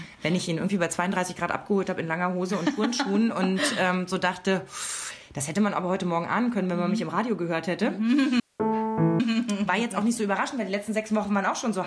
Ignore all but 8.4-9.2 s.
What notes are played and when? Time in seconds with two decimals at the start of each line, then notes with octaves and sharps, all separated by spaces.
8.60 A3
8.98 E3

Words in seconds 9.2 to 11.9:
War jetzt auch nicht so überraschend, weil die letzten sechs Wochen waren auch schon so